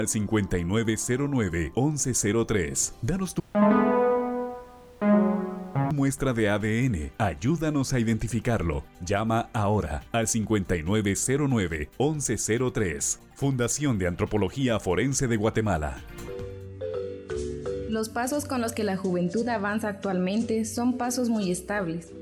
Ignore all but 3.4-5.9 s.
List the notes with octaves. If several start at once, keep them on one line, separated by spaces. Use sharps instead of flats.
G#3
A3
B3
G#3
F#3
C#3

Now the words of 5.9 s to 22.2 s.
muestra de ADN. Ayúdanos a identificarlo. Llama ahora al 5909-1103. Fundación de Antropología Forense de Guatemala. Los pasos con los que la juventud avanza actualmente son pasos muy estables.